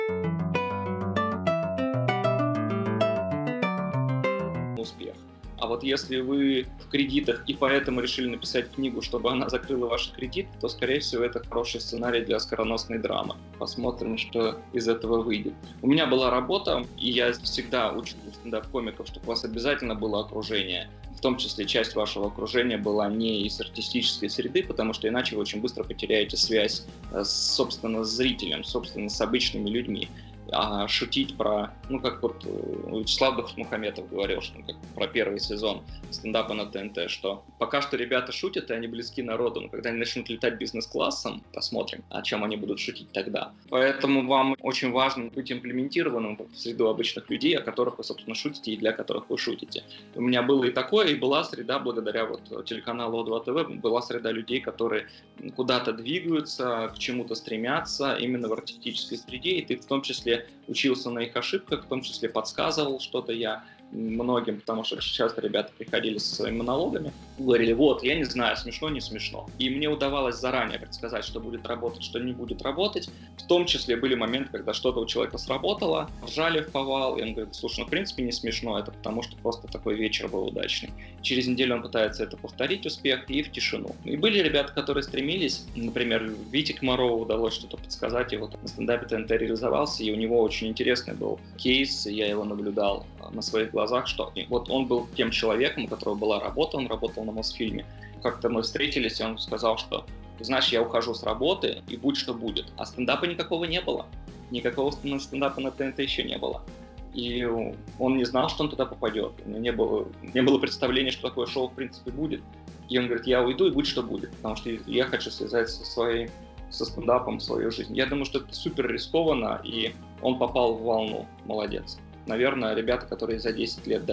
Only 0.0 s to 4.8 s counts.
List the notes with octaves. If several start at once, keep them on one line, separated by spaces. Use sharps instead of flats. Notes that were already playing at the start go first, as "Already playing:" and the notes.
Already playing: A4
F#2
E3
F#2
B3 B4
G2
F#3
G2
A3 D5
F#2
E3 E5
F#2
C4
B2
G3 F#5
B2 E5
D4
A2
G3
A2
G3 E5
F#2
D3
B3
F#3 D5
D2
C3
C4
G3 C5
E2
B2